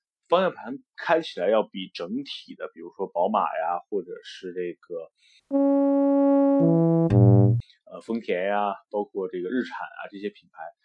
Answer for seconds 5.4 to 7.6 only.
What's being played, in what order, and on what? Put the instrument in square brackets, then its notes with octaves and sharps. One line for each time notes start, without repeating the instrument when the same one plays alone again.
[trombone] C#4
[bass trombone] E3
[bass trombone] G2 [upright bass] A#2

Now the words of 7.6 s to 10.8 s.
呃，丰田呀，包括这个日产啊，这些品牌